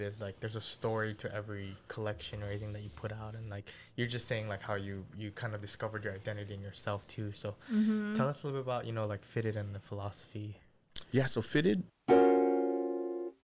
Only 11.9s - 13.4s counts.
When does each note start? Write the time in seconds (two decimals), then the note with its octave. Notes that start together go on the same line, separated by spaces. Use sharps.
12.08 C#4 F4 F#4 A#4 C5 C#5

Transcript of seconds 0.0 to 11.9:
is like there's a story to every collection or anything that you put out and like you're just saying like how you you kind of discovered your identity in yourself too. So mm-hmm. tell us a little bit about, you know, like Fitted and the philosophy. Yeah, so fitted